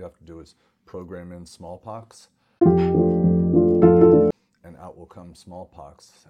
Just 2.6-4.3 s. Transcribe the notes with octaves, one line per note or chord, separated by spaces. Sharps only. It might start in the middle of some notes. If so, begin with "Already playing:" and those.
F4
F2 G4
F3 A3 D4 F4
F2
F3 A3 D4 F4
F2 F4 A4
F4 A4
F3 A3 D4 F4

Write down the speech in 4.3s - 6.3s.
and out will come smallpox